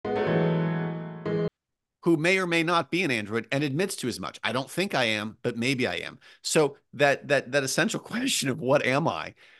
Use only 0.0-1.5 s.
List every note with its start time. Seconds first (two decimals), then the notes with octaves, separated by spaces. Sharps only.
0.04 G#3 B3
0.16 F#3 A3
0.27 E3 G#3
1.25 E3 G#3